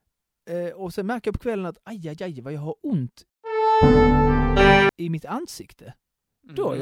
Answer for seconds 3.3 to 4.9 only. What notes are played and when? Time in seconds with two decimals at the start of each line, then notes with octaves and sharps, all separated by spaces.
3.46 A4
3.81 D#1 D3 B3
4.26 A#3 C4 G4
4.57 G3 A#3 A#4 D5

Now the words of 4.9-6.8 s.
i mitt ansikte. Då har Mhm.